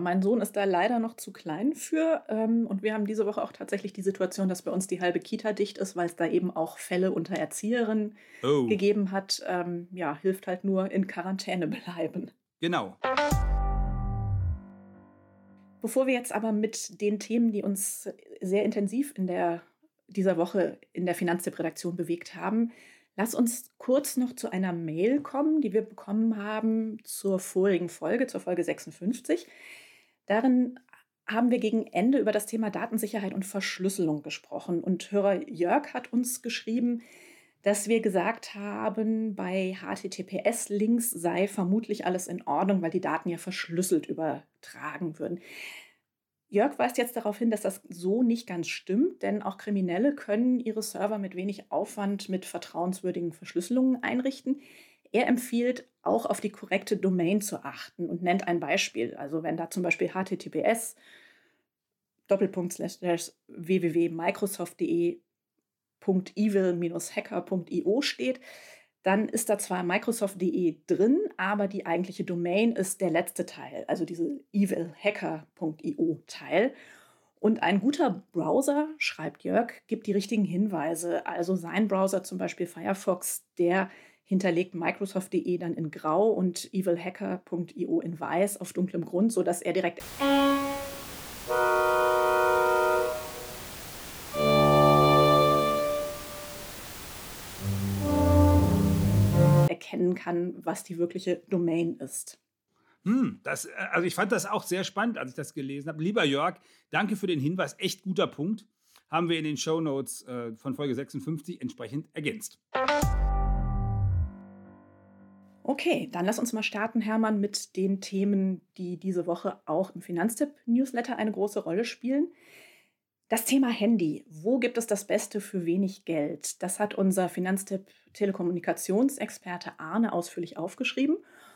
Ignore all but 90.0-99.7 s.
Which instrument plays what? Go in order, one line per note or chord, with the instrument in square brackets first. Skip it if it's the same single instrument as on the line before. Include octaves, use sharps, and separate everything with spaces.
[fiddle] C#4
[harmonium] F#4 A#4 B4 D#5
[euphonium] D2 [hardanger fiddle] D5
[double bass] G2
F2 D4
E2 G2
G#1
D3 F3